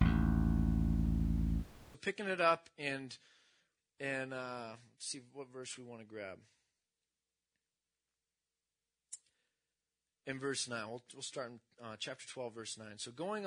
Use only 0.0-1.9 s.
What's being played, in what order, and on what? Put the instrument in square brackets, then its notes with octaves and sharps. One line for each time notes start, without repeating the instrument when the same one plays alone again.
[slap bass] A1 D#2